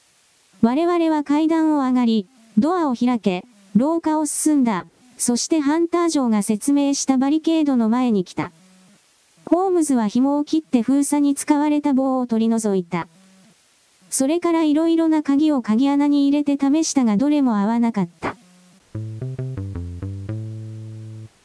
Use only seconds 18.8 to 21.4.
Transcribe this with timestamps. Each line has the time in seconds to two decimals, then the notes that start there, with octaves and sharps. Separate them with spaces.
18.95 A2
19.22 C3
19.39 C3
19.57 G2
19.75 F2
20.02 G2
20.29 A2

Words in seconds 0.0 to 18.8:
我々は階段を上がり、ドアを開け、廊下を進んだ。そしてハンター城が説明したバリケードの前に来た。ホームズは紐を切って封鎖に使われた棒を取り除いた。それから色々な鍵を鍵穴に入れて試したがどれも合わなかった。